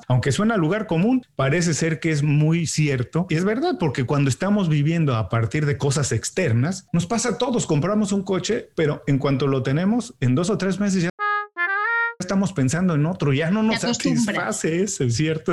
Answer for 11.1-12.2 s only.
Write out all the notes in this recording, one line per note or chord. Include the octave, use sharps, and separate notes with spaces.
G#4
F4
G4
G#4
A#4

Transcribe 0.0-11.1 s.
Aunque suena lugar común, parece ser que es muy cierto. Y es verdad, porque cuando estamos viviendo a partir de cosas externas, nos pasa a todos, compramos un coche, pero en cuanto lo tenemos, en dos o tres meses ya